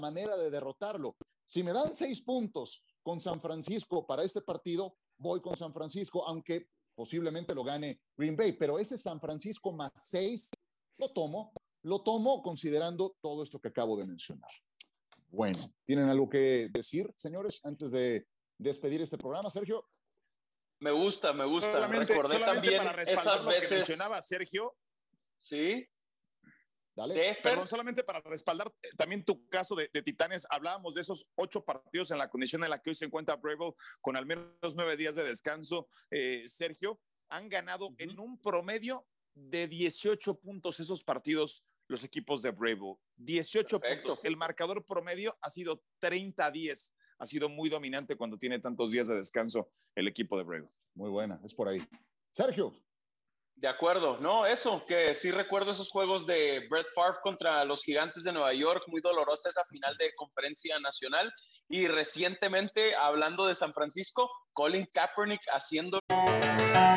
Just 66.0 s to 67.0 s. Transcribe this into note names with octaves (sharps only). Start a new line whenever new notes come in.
F#3
A2
A2
A3
F#3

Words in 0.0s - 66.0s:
manera de derrotarlo. Si me dan seis puntos con San Francisco para este partido, voy con San Francisco, aunque posiblemente lo gane Green Bay, pero ese San Francisco más seis, lo tomo, lo tomo considerando todo esto que acabo de mencionar. Bueno, ¿tienen algo que decir, señores, antes de despedir este programa, Sergio? Me gusta, me gusta. Solamente, Recordé también para esas veces. que mencionaba Sergio. Sí. Dale. Perdón, solamente para respaldar eh, también tu caso de, Titanes, hablábamos de esos ocho partidos en la condición en la que hoy se encuentra Bravo con al menos nueve días de descanso. Eh, Sergio, han ganado en un promedio de 18 puntos esos partidos los equipos de Bravo. 18 puntos. El marcador promedio ha sido 30-10. Ha sido muy dominante cuando tiene tantos días de descanso el equipo de Bravo. Muy buena, es por ahí. Sergio. De acuerdo, no, eso, que sí recuerdo esos juegos de Brett Favre contra los Gigantes de Nueva York, muy dolorosa esa final de conferencia nacional. Y recientemente, hablando de San Francisco, Colin Kaepernick haciendo